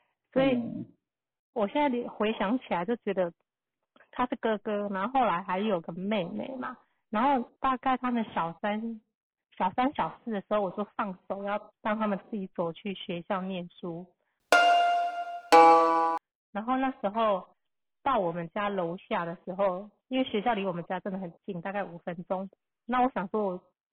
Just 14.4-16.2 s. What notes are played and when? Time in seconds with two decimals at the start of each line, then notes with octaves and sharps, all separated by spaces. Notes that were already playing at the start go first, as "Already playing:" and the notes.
14.52 F5
15.52 E3